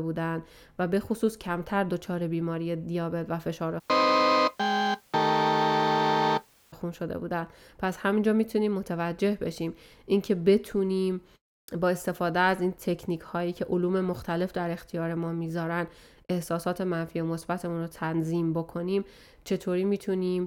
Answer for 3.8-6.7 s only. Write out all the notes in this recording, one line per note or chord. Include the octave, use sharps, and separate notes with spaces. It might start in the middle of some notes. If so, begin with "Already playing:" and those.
C4 D#4 B4 C5 D#5
G#3 G5
D#3 A3 G4 A4 A#4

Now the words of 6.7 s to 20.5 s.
خون شده بودن. پس همینجا می‌تونیم متوجه بشیم اینکه بتونیم با استفاده از این تکنیک هایی که علوم مختلف در اختیار ما می‌ذارن احساسات منفی و مثبتمون رو تنظیم بکنیم چطوری می‌تونیم